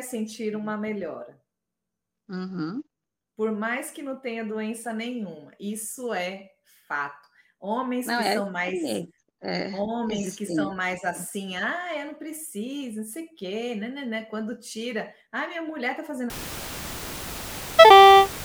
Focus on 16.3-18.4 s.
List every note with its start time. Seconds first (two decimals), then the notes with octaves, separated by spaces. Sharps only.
17.79 E5
17.85 A4
17.90 G4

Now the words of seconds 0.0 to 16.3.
sentir uma melhora. Uhum. Por mais que não tenha doença nenhuma. Isso é fato. Homens não, que é são mais. É, homens que são mais assim, ah, eu não preciso, não sei o quê, né, né, né, quando tira, ah, minha mulher tá fazendo